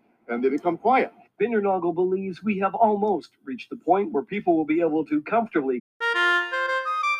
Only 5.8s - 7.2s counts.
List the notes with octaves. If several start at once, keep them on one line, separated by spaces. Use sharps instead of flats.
A#4
F4
C5
C5
D#6
D6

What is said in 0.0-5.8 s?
and they become quiet. Bindernagel believes we have almost reached the point where people will be able to comfortably